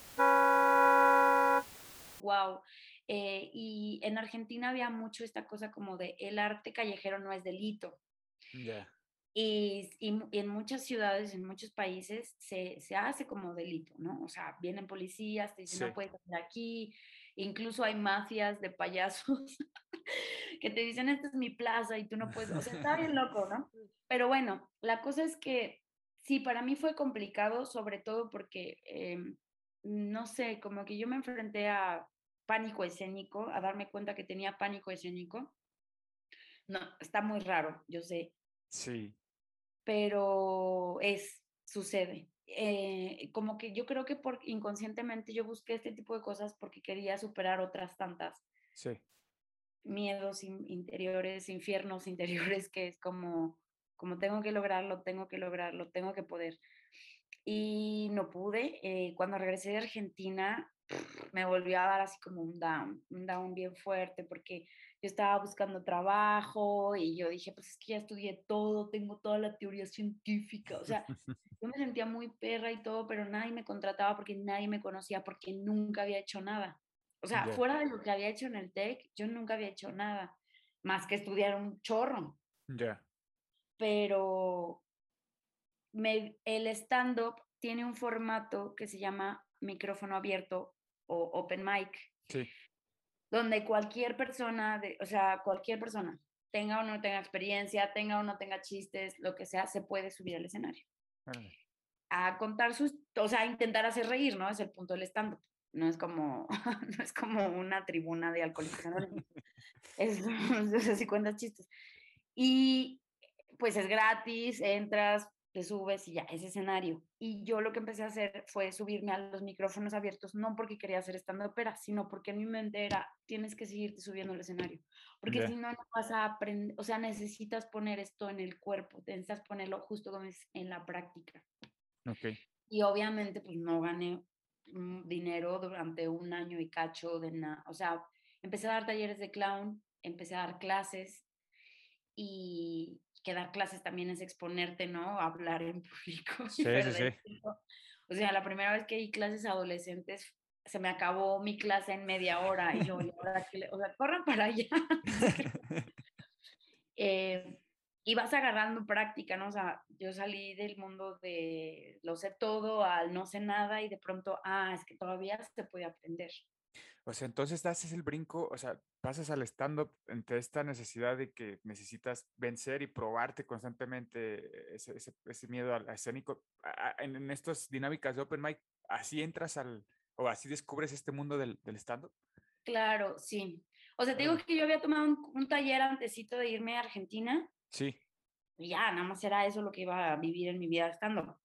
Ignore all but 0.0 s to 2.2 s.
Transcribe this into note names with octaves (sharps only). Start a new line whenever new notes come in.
C#4 B4